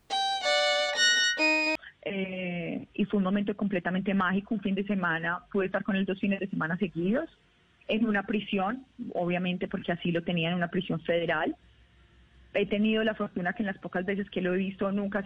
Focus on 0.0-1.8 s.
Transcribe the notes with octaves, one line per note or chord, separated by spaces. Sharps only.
G5
D5 F#5
F#6 A#6
D#4 D#7